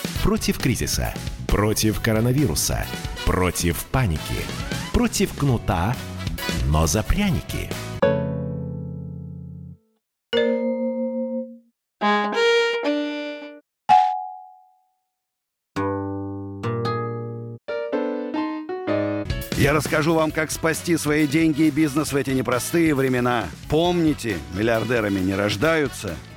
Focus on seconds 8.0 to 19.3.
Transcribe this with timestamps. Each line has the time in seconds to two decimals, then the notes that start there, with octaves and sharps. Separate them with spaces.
8.02 F2 A2 C#3 A3 B4 C#5
10.33 A#3 A#4 C5 D5
12.01 G#3
12.34 A#4
12.85 D4
13.89 F#5 G#5
15.76 G2
16.63 A#2
16.85 G#4
17.68 A#4 D5
17.92 B3 D4 A4 C5
18.34 D#4 A5 C6
18.69 F#4
18.87 G#2 D5 D#5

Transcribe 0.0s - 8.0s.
Против кризиса, против коронавируса, против паники, против кнута, но за пряники–